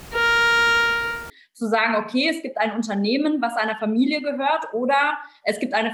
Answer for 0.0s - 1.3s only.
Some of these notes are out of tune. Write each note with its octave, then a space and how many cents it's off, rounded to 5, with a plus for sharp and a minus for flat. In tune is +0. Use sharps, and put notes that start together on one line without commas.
A#4 +5